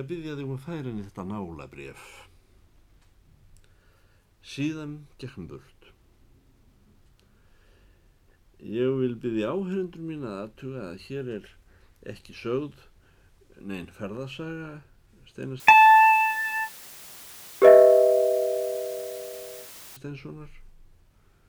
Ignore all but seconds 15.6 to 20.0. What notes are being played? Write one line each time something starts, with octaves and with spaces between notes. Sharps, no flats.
A5
G4 B4 D#5 E5